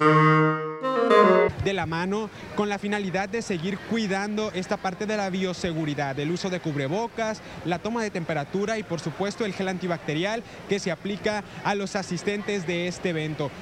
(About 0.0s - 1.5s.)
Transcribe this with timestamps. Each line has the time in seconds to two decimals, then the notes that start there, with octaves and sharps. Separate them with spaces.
0.01 D#3
0.83 C4
0.96 A#3
1.10 G#3
1.23 F#3